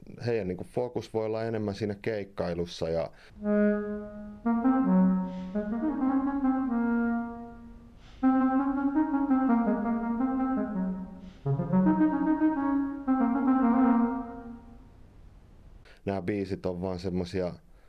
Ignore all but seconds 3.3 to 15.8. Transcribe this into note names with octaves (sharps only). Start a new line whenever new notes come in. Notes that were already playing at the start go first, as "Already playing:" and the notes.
G#3
A#3
C4
F#3
G#3
A#3
D#4
C#4
C4
C#4
C#4
C4
A#3
C4
C4
C#4
C#4
D#4
C#4
C4
A#3
G#3
A#3
A#3
C4
C4
G#3
F#3
C#3
F3
F#3
D#4
D#4
C#4
D#4
D#4
C#4
C4
A#3
C#4
C4
A#3
C4
A#3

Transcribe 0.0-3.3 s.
heidän niin kuin, fokus voi olla enemmän siinä keikkailussa ja